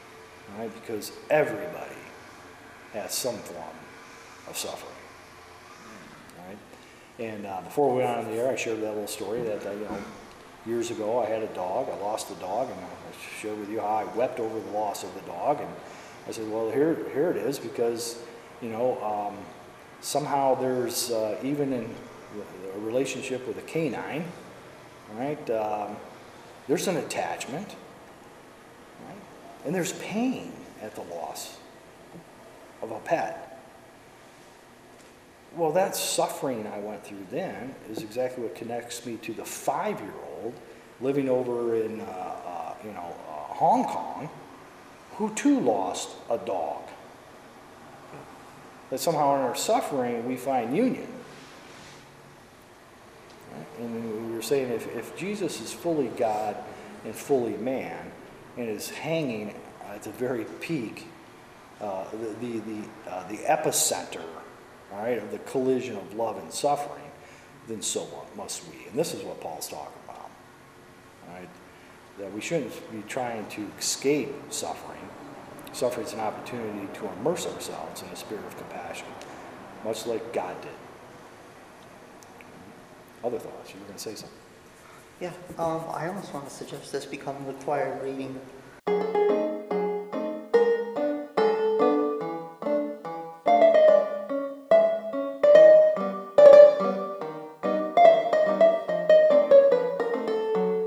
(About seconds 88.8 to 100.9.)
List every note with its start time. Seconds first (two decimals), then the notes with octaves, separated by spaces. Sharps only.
88.87 F#3 G#4
89.01 A4
89.15 G#4
89.29 A3 C4 D#4
89.71 F#3 G#4
90.13 A3 C4 D#4
90.54 G#3 A#4
90.96 B3 D4
91.37 G#3 A4
91.79 B3 D4
92.21 E3
92.62 A3 D4
93.05 E3
93.46 A3 D4 F5
93.61 E5
93.74 D#5
93.88 G#3 D5
94.29 C#4
94.71 G#3 E5
95.13 C#4
95.43 D5
95.54 E3 D#5
95.96 G3 B3
96.38 E3 D5
96.46 C#5
96.53 D5
96.80 G3 B3
97.21 D#3
97.63 G3 B3 D#4
97.97 F5
98.04 D#3 E5
98.33 D#5
98.46 G3 B3 D#4
98.61 E5
98.88 F3 D#5
99.09 D#5
99.30 A3 C4 D#4 D5
99.51 C#5
99.71 F3 B4
100.00 A#4
100.13 A3 C4 D#4
100.28 A4
100.55 F#3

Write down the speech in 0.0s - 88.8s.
Right? Because everybody has some form of suffering. Right? And uh, before we went on the air, I shared that little story that uh, you know years ago I had a dog. I lost the dog, and I shared with you how I wept over the loss of the dog. And I said, well, here, here it is, because you know um, somehow there's uh, even in a relationship with a canine, right? Um, there's an attachment, right? And there's pain at the loss of a pet. Well, that suffering I went through then is exactly what connects me to the five year old living over in, uh, uh, you know, uh, Hong Kong who too lost a dog. That somehow in our suffering we find union. Saying if, if Jesus is fully God and fully man and is hanging at the very peak, uh, the, the, the, uh, the epicenter, all right, of the collision of love and suffering, then so must we. And this is what Paul's talking about. All right? That we shouldn't be trying to escape suffering. Suffering is an opportunity to immerse ourselves in a spirit of compassion, much like God did. Other thoughts? You were going to say something. Yeah, um, I almost want to suggest this become required reading